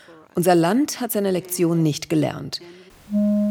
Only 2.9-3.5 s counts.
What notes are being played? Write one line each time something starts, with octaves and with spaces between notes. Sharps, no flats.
G#3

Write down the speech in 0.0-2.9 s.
Unser Land hat seine Lektion nicht gelernt.